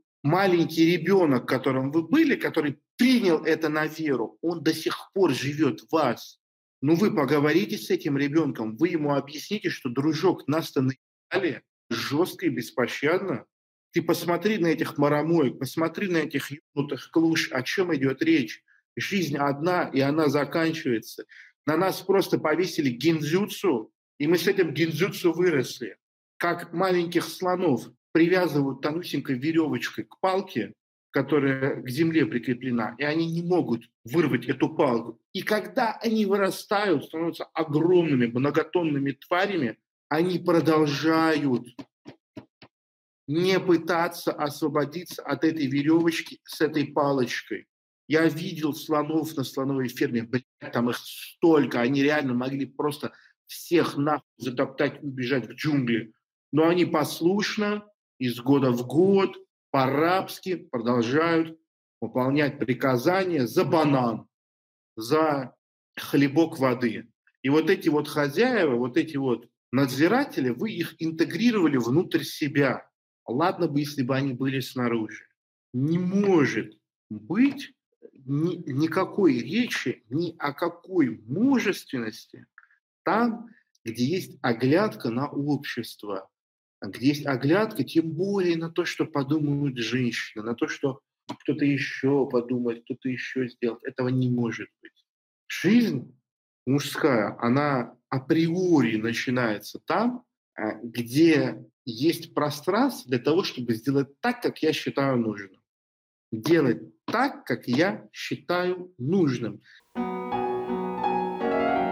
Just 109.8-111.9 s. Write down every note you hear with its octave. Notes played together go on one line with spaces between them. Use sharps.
F#3 B3
B2 G#5
F#3 B3
A5
F#3 G#5
A#3 C#4 F#4 D#5
E5
F5
F#5
F#3 G5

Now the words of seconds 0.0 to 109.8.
маленький ребенок, которым вы были, который принял это на веру, он до сих пор живет в вас. Ну, вы поговорите с этим ребенком, вы ему объясните, что, дружок, нас-то наебали жестко и беспощадно. Ты посмотри на этих марамоек, посмотри на этих ебнутых клуш, о чем идет речь. Жизнь одна, и она заканчивается. На нас просто повесили гинзюцу, и мы с этим гинзюцу выросли. Как маленьких слонов привязывают тонусенькой веревочкой к палке, которая к земле прикреплена, и они не могут вырвать эту палку. И когда они вырастают, становятся огромными многотонными тварями, они продолжают не пытаться освободиться от этой веревочки с этой палочкой. Я видел слонов на слоновой ферме, блядь, там их столько, они реально могли просто всех нахуй затоптать, убежать в джунгли. Но они послушно из года в год по-рабски продолжают выполнять приказания за банан, за хлебок воды. И вот эти вот хозяева, вот эти вот надзиратели, вы их интегрировали внутрь себя. Ладно бы, если бы они были снаружи. Не может быть ни, никакой речи ни о какой мужественности там, где есть оглядка на общество, где есть оглядка, тем более на то, что подумают женщины, на то, что кто-то еще подумает, кто-то еще сделает. Этого не может быть. Жизнь мужская, она априори начинается там, э, где есть пространство для того, чтобы сделать так, как я считаю нужным. Делать так, как я считаю нужным.